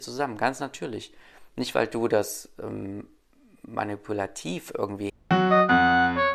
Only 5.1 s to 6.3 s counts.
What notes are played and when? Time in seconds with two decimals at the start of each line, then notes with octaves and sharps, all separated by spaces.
5.31 F#3 F#4
5.50 D#5
5.69 F2 F#5
6.16 C#5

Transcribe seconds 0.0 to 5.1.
zusammen, ganz natürlich. Nicht, weil du das ähm, manipulativ irgendwie